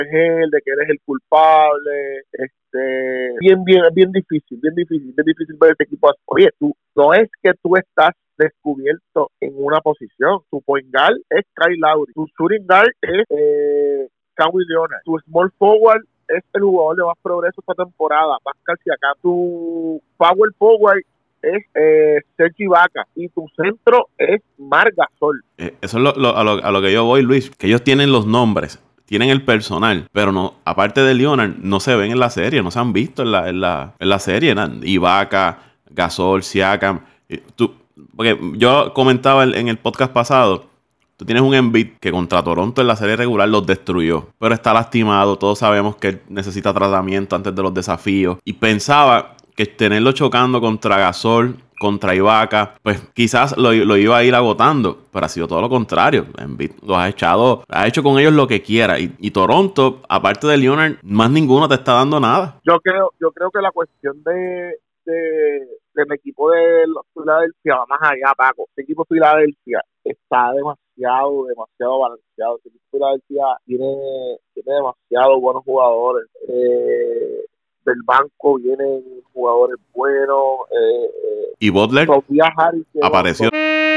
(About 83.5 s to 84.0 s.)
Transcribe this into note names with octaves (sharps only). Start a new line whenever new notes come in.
D#4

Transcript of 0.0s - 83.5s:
es él de que él es el culpable este bien bien bien difícil bien difícil bien difícil ver este equipo oye tú no es que tú estás descubierto en una posición tu point es Kyle Lowry tu shooting guard es eh, Kawhi Leonard tu small forward es el jugador de más progreso esta temporada, Pascal acá Tu power forward es eh, Sergi y tu centro es Margasol. Eh, eso es lo, a, lo, que yo voy, Luis, que ellos tienen los nombres, tienen el personal, pero no, aparte de Leonard, no se ven en la serie, no se han visto en la, en la, en la serie. Ibaka, Gasol, Siakam. Tú, porque yo comentaba en el podcast pasado, tú tienes un Embiid que contra Toronto en la serie regular los destruyó, pero está lastimado, todos sabemos que necesita tratamiento antes de los desafíos. Y pensaba que tenerlo chocando contra Gasol, contra Ibaka, pues quizás lo, iba a ir agotando, pero ha sido todo lo contrario. Los ha echado, ha hecho con ellos lo que quiera. Y, Toronto, aparte de Leonard, más ninguno te está dando nada. Yo creo, yo creo que la cuestión de, del equipo de Filadelfia va más allá, Paco. El equipo de Filadelfia está demasiado, demasiado balanceado. El equipo de Filadelfia tiene, tiene demasiado buenos jugadores. Eh, del banco vienen jugadores buenos. Eh, eh y Butler apareció